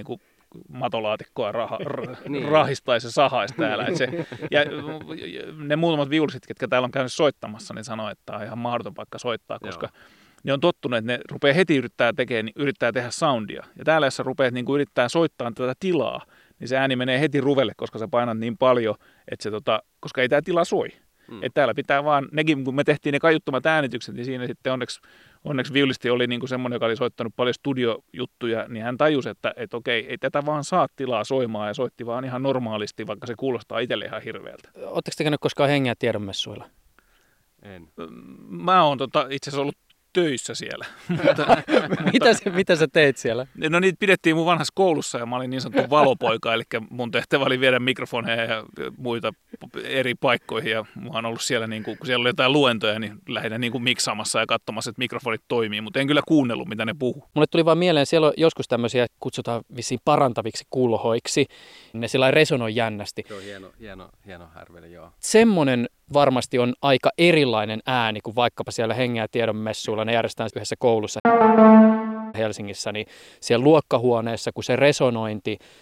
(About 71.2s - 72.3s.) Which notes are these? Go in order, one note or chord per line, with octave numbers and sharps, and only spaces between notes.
A#3
A3
A3